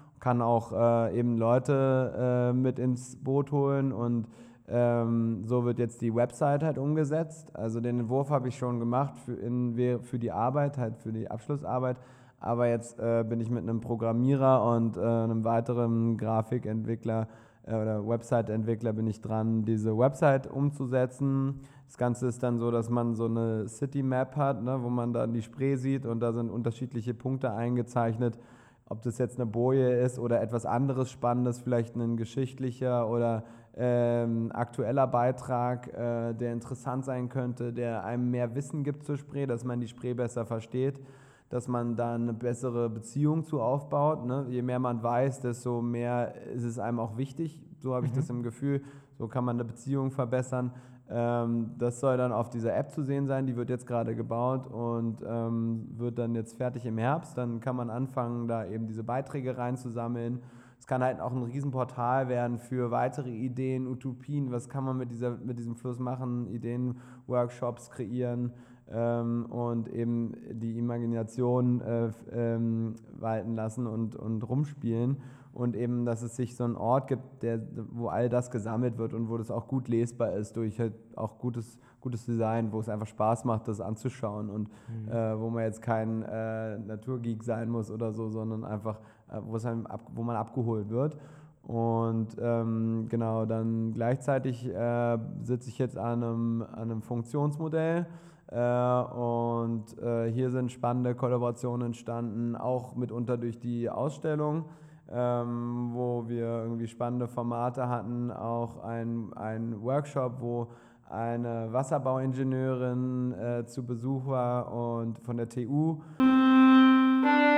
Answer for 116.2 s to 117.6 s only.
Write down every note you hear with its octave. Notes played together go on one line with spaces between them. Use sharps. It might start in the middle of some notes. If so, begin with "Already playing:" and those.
Already playing: C4
D4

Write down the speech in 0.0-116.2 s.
kann auch äh, eben Leute äh, mit ins Boot holen und ähm, so wird jetzt die Website halt umgesetzt. Also den Entwurf habe ich schon gemacht für, in, für die Arbeit, halt für die Abschlussarbeit. Aber jetzt äh, bin ich mit einem Programmierer und äh, einem weiteren Grafikentwickler äh, oder Website-Entwickler bin ich dran, diese Website umzusetzen. Das Ganze ist dann so, dass man so eine City Map hat, ne, wo man dann die Spree sieht und da sind unterschiedliche Punkte eingezeichnet. Ob das jetzt eine Boje ist oder etwas anderes Spannendes, vielleicht ein geschichtlicher oder ähm, aktueller Beitrag, äh, der interessant sein könnte, der einem mehr Wissen gibt zur Spree, dass man die Spree besser versteht dass man da eine bessere Beziehung zu aufbaut. Ne? Je mehr man weiß, desto mehr ist es einem auch wichtig. So habe ich mhm. das im Gefühl. So kann man eine Beziehung verbessern. Ähm, das soll dann auf dieser App zu sehen sein. Die wird jetzt gerade gebaut und ähm, wird dann jetzt fertig im Herbst. Dann kann man anfangen, da eben diese Beiträge reinzusammeln. Es kann halt auch ein Riesenportal werden für weitere Ideen, Utopien. Was kann man mit, dieser, mit diesem Fluss machen? Ideen, Workshops kreieren ähm, und eben die Imagination äh, ähm, walten lassen und, und rumspielen und eben, dass es sich so einen Ort gibt, der, wo all das gesammelt wird und wo das auch gut lesbar ist durch halt auch gutes, gutes Design, wo es einfach Spaß macht, das anzuschauen und mhm. äh, wo man jetzt kein äh, Naturgeek sein muss oder so, sondern einfach, äh, wo, es einem ab, wo man abgeholt wird. Und ähm, genau, dann gleichzeitig äh, sitze ich jetzt an einem, an einem Funktionsmodell und äh, hier sind spannende Kollaborationen entstanden, auch mitunter durch die Ausstellung. Ähm, wo wir irgendwie spannende Formate hatten, auch ein, ein Workshop, wo eine Wasserbauingenieurin äh, zu Besuch war und von der TU